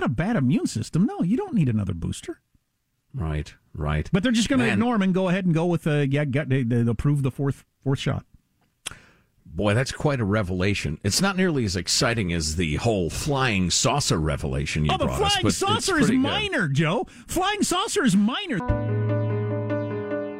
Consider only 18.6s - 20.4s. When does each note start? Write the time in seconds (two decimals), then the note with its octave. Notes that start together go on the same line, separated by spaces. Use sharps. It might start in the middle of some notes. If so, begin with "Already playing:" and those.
Already playing: B3
18.68 A2 D4
18.88 G#3
19.09 D4
19.30 G#3
19.51 D4
19.70 D4
19.90 G#3
20.11 D4